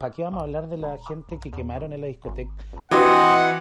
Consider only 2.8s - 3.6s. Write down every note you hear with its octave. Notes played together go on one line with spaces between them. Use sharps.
E3 C4 F#4 B4 D#5 F#5 D6